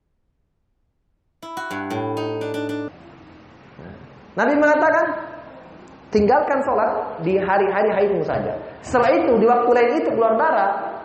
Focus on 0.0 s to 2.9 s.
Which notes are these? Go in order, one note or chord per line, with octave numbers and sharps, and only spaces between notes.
E4
F#4
G2
A2
D#4
D4
D4
D4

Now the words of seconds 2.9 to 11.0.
Nabi mengatakan, tinggalkan sholat di hari-hari haidmu saja. Setelah itu, di waktu lain itu keluar darah,